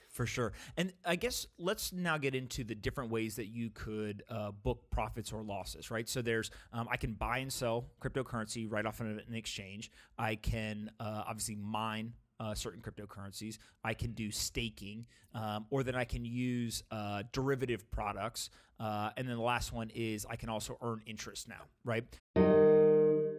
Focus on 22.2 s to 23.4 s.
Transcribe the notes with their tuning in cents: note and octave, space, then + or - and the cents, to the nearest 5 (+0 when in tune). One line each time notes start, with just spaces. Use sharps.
D#3 -30 G3 +0 D#5 +0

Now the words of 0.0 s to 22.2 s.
For sure. And I guess let's now get into the different ways that you could uh, book profits or losses, right? So there's, um, I can buy and sell cryptocurrency right off of an exchange. I can uh, obviously mine uh, certain cryptocurrencies. I can do staking, um, or then I can use uh, derivative products. Uh, and then the last one is I can also earn interest now, right?